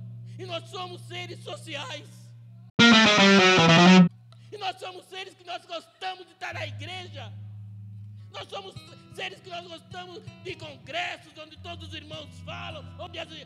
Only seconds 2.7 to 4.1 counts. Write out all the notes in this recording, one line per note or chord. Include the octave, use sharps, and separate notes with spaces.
A#3
A3
G#3
G3
F#3
E3
E3
F3
F#3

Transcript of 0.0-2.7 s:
e nós somos seres sociais,